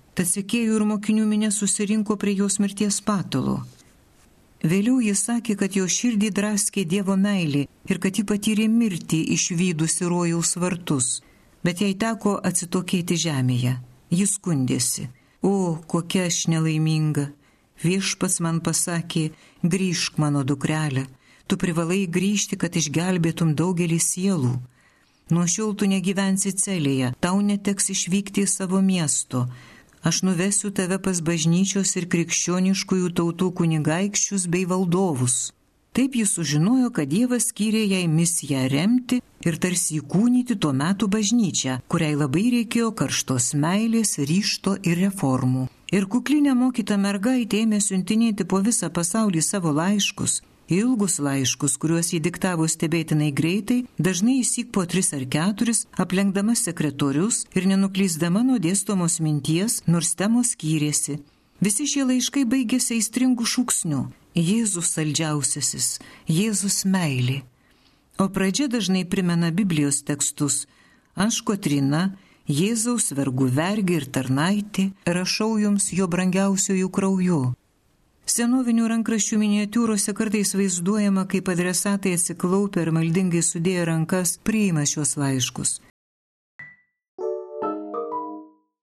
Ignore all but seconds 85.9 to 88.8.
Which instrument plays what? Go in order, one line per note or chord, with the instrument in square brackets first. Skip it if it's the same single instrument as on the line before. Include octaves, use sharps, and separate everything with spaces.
[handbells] B6
[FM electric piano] F#4 A4 D5
[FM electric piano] G#3 D#4 F5 [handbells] A5 E6
[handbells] A#4 D6 D#6
B5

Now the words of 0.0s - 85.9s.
Tad sekėjų ir mokinių minė susirinko prie jos mirties patalo. Vėliau jis sakė, kad jo širdį draskė Dievo meilė ir kad ji patyrė mirtį išvykusi rojaus vartus, bet jai teko atsitokėti žemėje. Jis skundėsi. O, kokia aš nelaiminga. Viešpats man pasakė, grįžk mano dukrelė, tu privalai grįžti, kad išgelbėtum daugelį sielų. Nuo šiol tu negyvensi celėje, tau neteks išvykti į savo miesto, aš nuvesiu tave pas bažnyčios ir krikščioniškųjų tautų kunigaikščius bei valdovus. Taip jis sužinojo, kad Dievas skyrė jai misiją remti ir tarsi įkūnyti tuo metu bažnyčią, kuriai labai reikėjo karštos meilės, ryšto ir reformų. Ir kuklinė mokyta mergaitė ėmė siuntinėti po visą pasaulį savo laiškus, Ilgus laiškus, kuriuos jį diktavo stebėtinai greitai, dažnai įsik po tris ar keturis, aplenkdama sekretorius ir nenuklysdama nuo dėstomos minties, nors temos skyrėsi. Visi šie laiškai baigėsi aistringų šūksnių- Jėzus saldžiausiasis, Jėzus meilė. O pradžia dažnai primena Biblijos tekstus- Aš Kotrina, Jėzaus vergų vergi ir tarnaitė, rašau jums jo brangiausiojų krauju. Senovinių rankraščių miniatūrose kartais vaizduojama, kaip adresatai atsiklaupę ir maldingai sudėję rankas priima šios laiškus.